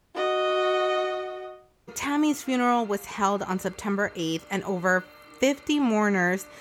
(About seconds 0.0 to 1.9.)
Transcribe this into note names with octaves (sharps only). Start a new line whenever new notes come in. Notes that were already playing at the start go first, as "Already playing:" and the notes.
F#4 D#5